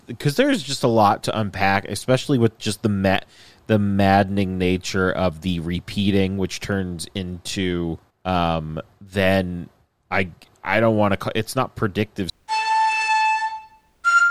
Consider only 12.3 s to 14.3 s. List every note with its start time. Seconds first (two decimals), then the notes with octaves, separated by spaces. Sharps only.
12.49 A5
14.05 F6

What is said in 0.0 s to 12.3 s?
because there's just a lot to unpack, especially with just the ma- the maddening nature of the repeating, which turns into um then I I don't want to call it's not predictive